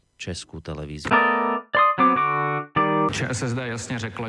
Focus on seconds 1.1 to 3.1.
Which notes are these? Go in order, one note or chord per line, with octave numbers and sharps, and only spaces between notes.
A3 B3 A#4 D5 D#5
D5 C6 D#6
F#3 B3 C4 D6
D3 F#4 D6
D#3 G3 D5